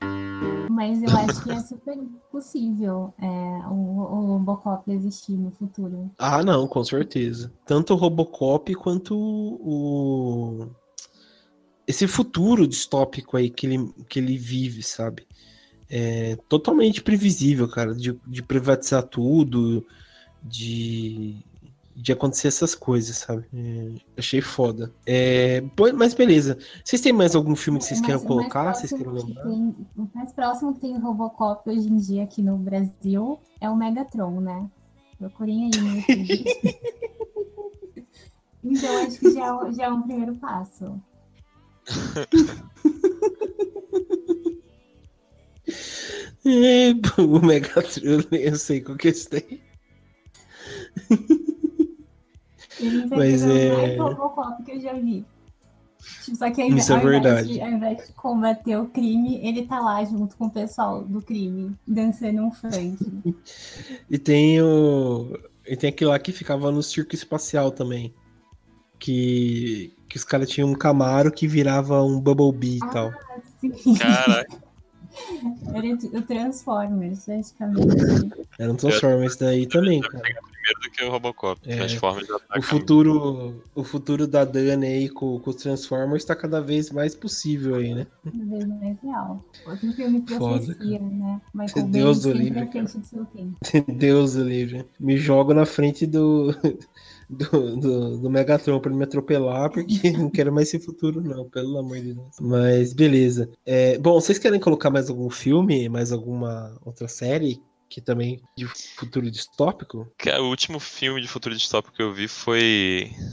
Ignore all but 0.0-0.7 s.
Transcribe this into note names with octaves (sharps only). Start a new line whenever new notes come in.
G2
D#3 G3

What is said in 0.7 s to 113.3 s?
Mas eu acho que é super possível é, o, o Robocop existir no futuro. Ah, não, com certeza. Tanto o Robocop quanto o. Esse futuro distópico aí que ele, que ele vive, sabe? É totalmente previsível, cara, de, de privatizar tudo, de, de acontecer essas coisas, sabe? É, achei foda. É, mas beleza. Vocês têm mais algum filme que vocês mais colocar? Vocês queiram que lembrar? tem- O mais próximo que tem Robocop hoje em dia aqui no Brasil é o Megatron, né? Procurem aí no YouTube. então acho que já, é já é um primeiro passo. É, o Megatron, eu sei qual que esse daí. Ele Mas é é- mais que eu já vi. Tipo, só que ao Isso é ao invés verdade. de, ao invés de combater o crime, ele tá lá junto com o pessoal do crime, dançando um funk. E tem o. E tem aquele lá que ficava no circo espacial também. Que. Que os caras tinham um Camaro que virava um Bumblebee e tal. Assim, caraca. Era o Transformers, praticamente. assim. Era um Transformers daí também, cara. Primeiro do que o Robocop. É. Transformers tá O futuro, o futuro da Dani aí com, com os Transformers tá cada vez mais possível aí, né? Cada vez mais real. Outro filme profecia, né? Michael Deus do livre. Deus do livre. Me jogo na frente do, do, do, do Megatron pra ele me atropelar, porque não quero mais esse futuro, não, pelo amor de Deus. Mas beleza. É, bom, vocês querem colocar mais algum filme, mais alguma outra série que também de futuro distópico. O último filme de futuro distópico que eu vi foi